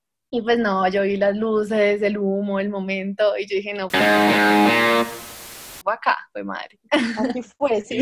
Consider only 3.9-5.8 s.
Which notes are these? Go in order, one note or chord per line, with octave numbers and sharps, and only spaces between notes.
F#2
G#2
A#2
G#2
A#2